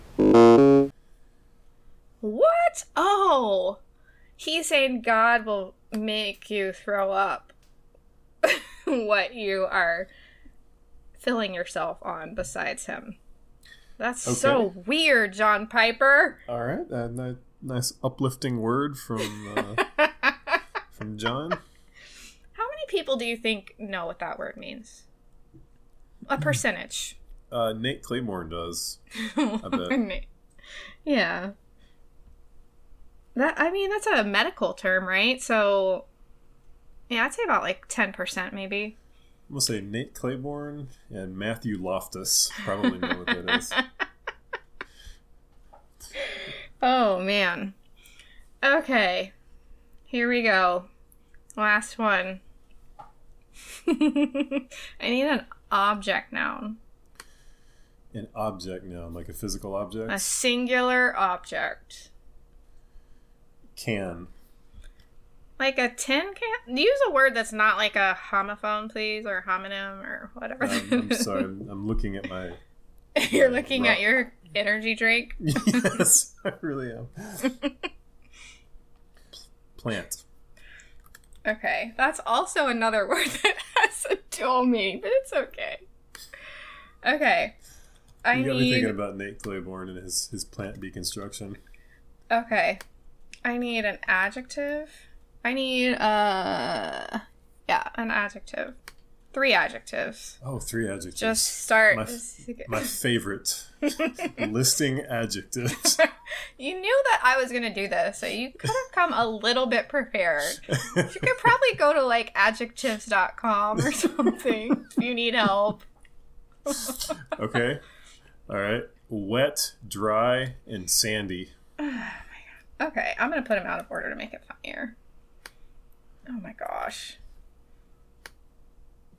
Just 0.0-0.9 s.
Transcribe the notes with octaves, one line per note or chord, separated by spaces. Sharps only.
G#1
A#2
C#3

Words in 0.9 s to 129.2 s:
What? Oh, he's saying God will make you throw up what you are filling yourself on besides him. That's so weird, John Piper. All right. Uh, nice uplifting word from uh, from John. People do you think know what that word means? A percentage. Uh, Nate Claiborne does. bet. yeah. That I mean that's a medical term, right? So yeah, I'd say about like ten percent maybe. I'm gonna say Nate Claiborne and Matthew Loftus probably know what that is. Oh man. Okay. Here we go. Last one. I need an object noun. An object noun, like a physical object. A singular object. Can. Like a tin can? Use a word that's not like a homophone, please, or homonym, or whatever. Um, I'm sorry. I'm, I'm looking at my. You're looking Right. at your energy drink. yes, I really am. Plant. Okay, that's also another word that has a dual meaning, but it's okay. Okay, I need. You got me thinking about Nate Claiborne and his his plant deconstruction. Okay, I need an adjective. I need uh, yeah, an adjective. Three adjectives. Oh, three adjectives. Just start. My f- My favorite listing adjectives. You knew that I was gonna do this, so you could have come a little bit prepared. You could probably go to like adjectives.com or something if you need help. Okay. All right. Wet, dry, and sandy. Oh, okay, I'm gonna put them out of order to make it funnier. Oh my gosh.